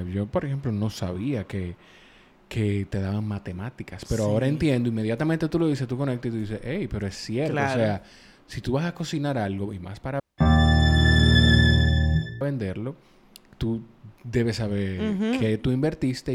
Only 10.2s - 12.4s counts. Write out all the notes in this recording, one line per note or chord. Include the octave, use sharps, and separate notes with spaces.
A#1 D#2 A6